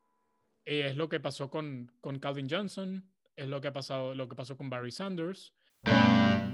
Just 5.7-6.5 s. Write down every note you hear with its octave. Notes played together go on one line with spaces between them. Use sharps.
G2 B2 A3 C#4